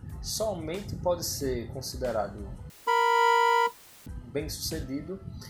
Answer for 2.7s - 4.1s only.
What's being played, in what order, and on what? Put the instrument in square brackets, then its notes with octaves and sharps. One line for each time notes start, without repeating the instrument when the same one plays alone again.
[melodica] A#4 B5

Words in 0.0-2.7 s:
somente pode ser considerado